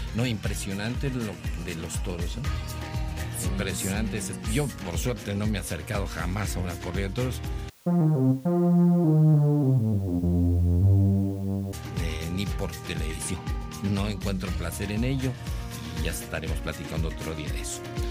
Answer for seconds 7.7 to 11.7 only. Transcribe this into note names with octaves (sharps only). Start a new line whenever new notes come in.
F3
D#3
C3
F3
D#3
D3
C3
A2
G2
F2
F2
G2